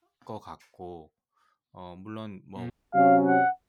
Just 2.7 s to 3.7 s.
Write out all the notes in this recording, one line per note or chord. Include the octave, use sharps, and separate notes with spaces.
C3 F#3 C#4 F5
F#5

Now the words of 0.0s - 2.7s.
것 같고 어 물론 뭐 음.